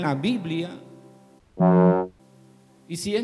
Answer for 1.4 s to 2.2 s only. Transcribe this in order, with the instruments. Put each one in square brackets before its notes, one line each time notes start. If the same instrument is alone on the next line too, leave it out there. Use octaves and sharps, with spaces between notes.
[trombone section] F#2 [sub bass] F3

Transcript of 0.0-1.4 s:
la Biblia.